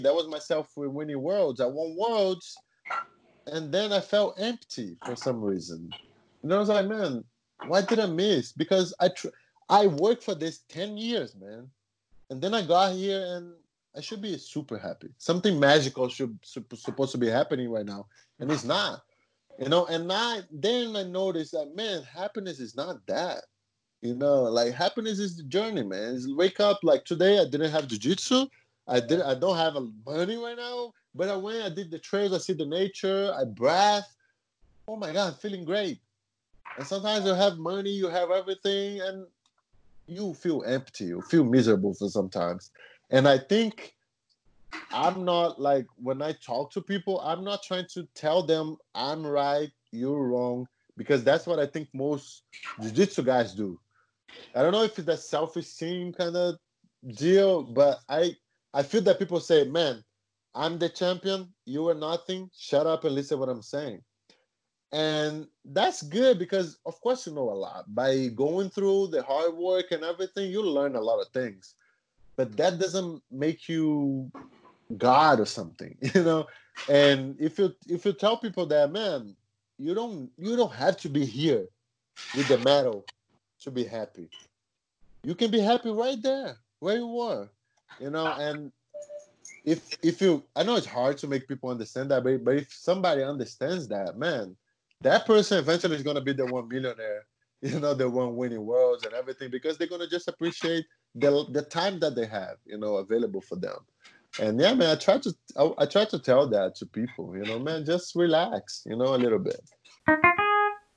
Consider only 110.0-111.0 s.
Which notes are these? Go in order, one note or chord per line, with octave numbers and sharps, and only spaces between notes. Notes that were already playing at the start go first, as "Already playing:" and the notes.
D#4
F4
G#4